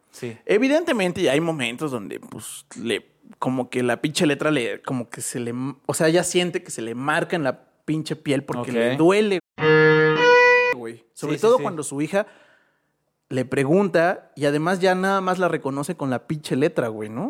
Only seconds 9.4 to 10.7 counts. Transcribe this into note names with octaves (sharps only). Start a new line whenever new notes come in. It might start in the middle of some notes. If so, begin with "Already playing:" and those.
D#3
B4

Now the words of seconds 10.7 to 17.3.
güey. Sobre Sí, todo sí. cuando su hija le pregunta y además ya nada más la reconoce con la pinche letra, güey, ¿no?